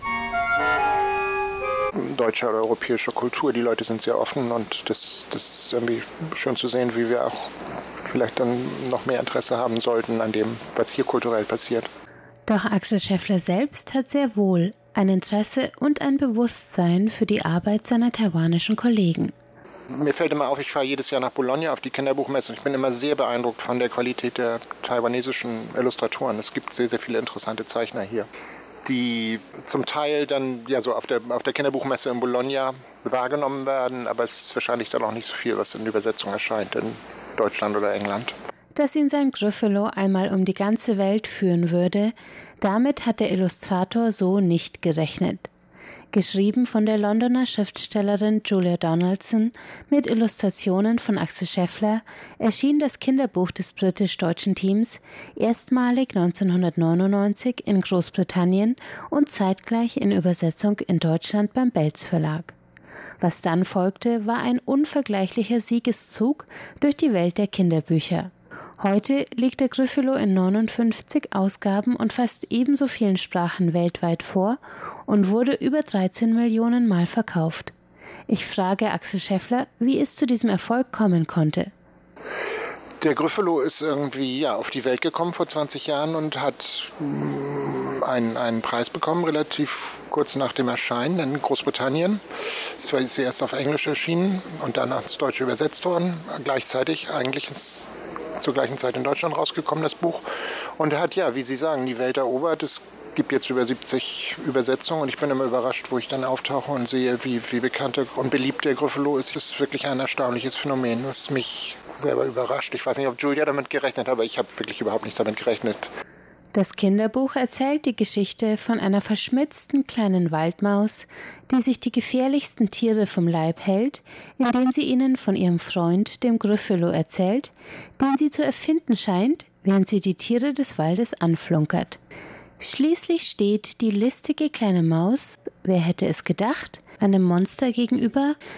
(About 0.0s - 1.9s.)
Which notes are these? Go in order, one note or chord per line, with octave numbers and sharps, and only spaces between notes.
D#2 A#3 A#5 C#6
F5
G2 A4 D#5 F#5 B5 F6
G4 G#5
G#4 C5 D6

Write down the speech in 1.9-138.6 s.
deutscher oder europäischer Kultur. Die Leute sind sehr offen und das, das ist irgendwie schön zu sehen, wie wir auch vielleicht dann noch mehr Interesse haben sollten an dem, was hier kulturell passiert. Doch Axel Scheffler selbst hat sehr wohl ein Interesse und ein Bewusstsein für die Arbeit seiner taiwanischen Kollegen. Mir fällt immer auf, ich fahre jedes Jahr nach Bologna auf die Kinderbuchmesse und ich bin immer sehr beeindruckt von der Qualität der taiwanesischen Illustratoren. Es gibt sehr, sehr viele interessante Zeichner hier, die zum Teil dann ja so auf der, auf der Kinderbuchmesse in Bologna wahrgenommen werden, aber es ist wahrscheinlich dann auch nicht so viel, was in Übersetzung erscheint in Deutschland oder England dass ihn sein Griffelo einmal um die ganze Welt führen würde, damit hat der Illustrator so nicht gerechnet. Geschrieben von der Londoner Schriftstellerin Julia Donaldson mit Illustrationen von Axel Scheffler erschien das Kinderbuch des britisch-deutschen Teams erstmalig 1999 in Großbritannien und zeitgleich in Übersetzung in Deutschland beim Belz Verlag. Was dann folgte, war ein unvergleichlicher Siegeszug durch die Welt der Kinderbücher. Heute liegt der Gryffalo in 59 Ausgaben und fast ebenso vielen Sprachen weltweit vor und wurde über 13 Millionen Mal verkauft. Ich frage Axel Scheffler, wie es zu diesem Erfolg kommen konnte. Der Gryffalo ist irgendwie ja, auf die Welt gekommen vor 20 Jahren und hat mm, einen, einen Preis bekommen, relativ kurz nach dem Erscheinen in Großbritannien. Es war erst auf Englisch erschienen und dann ins Deutsche übersetzt worden. Gleichzeitig eigentlich ist zur gleichen Zeit in Deutschland rausgekommen, das Buch. Und hat ja, wie Sie sagen, die Welt erobert. Es gibt jetzt über 70 Übersetzungen und ich bin immer überrascht, wo ich dann auftauche und sehe, wie, wie bekannt und beliebt der Gryffalo ist. Das ist wirklich ein erstaunliches Phänomen, was mich selber überrascht. Ich weiß nicht, ob Julia damit gerechnet hat, aber ich habe wirklich überhaupt nicht damit gerechnet. Das Kinderbuch erzählt die Geschichte von einer verschmitzten kleinen Waldmaus, die sich die gefährlichsten Tiere vom Leib hält, indem sie ihnen von ihrem Freund, dem Gryffalo, erzählt, den sie zu erfinden scheint, während sie die Tiere des Waldes anflunkert. Schließlich steht die listige kleine Maus, wer hätte es gedacht, einem Monster gegenüber,